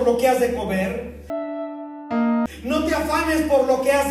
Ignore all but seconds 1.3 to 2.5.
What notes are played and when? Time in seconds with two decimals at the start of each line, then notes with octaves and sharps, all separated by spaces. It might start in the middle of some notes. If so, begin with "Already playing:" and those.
Already playing: D4 E5
2.11 A#3 D#5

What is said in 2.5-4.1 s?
no te afanes por lo que has